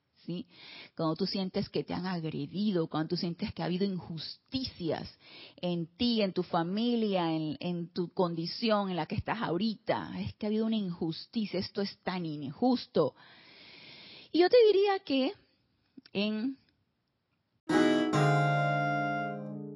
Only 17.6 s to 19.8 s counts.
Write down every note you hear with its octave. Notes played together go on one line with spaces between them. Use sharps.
B2 E3 D#4 E4 F#4 G#4
D3 G#3 C4 F5